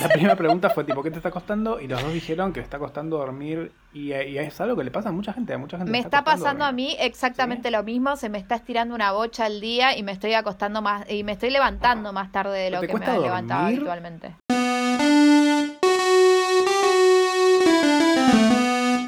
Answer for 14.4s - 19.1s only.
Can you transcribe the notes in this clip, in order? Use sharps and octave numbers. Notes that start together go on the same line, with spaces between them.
B3
D4
F#4
F#4
G4
F#4
F#4
E4
D4
E4
C4
B3
A3
B3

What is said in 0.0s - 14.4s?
La primera pregunta fue tipo, ¿qué te está costando? Y los dos dijeron que le está costando dormir. Y, y es algo que le pasa a mucha gente. A mucha gente Me está pasando a mí exactamente lo mismo. Se me está estirando una bocha al día y me estoy acostando más y me estoy levantando más tarde de lo ¿Te que me levantaba habitualmente.